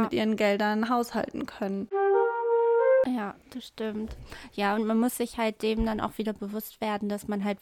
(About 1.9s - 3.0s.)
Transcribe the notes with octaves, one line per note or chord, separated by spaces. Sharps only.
G4
A#4
A#4
C5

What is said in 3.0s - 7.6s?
Ja, das stimmt. Ja, und man muss sich halt dem dann auch wieder bewusst werden, dass man halt